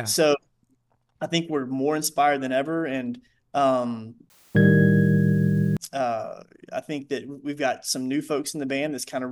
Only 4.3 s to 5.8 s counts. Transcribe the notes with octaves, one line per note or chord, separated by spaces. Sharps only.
A2 D#3 G3 G#6